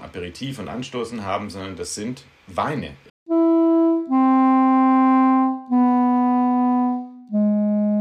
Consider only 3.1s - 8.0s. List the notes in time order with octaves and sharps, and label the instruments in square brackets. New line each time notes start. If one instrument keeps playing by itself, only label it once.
[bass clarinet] E4
C4
B3
G#3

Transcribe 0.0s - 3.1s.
Aperitif und Anstoßen haben, sondern das sind Weine,